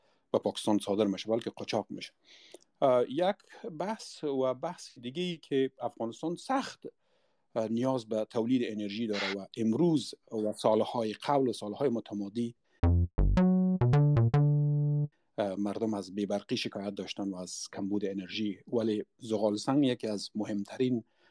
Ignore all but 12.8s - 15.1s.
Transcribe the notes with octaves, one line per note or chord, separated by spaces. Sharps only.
F2
G1
F#3
B2
D3
A#2
D3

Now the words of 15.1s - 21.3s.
مردم از بیبرقی شکایت داشتن و از کمبود انرژی. ولی زغال سنگ یکی از مهمترین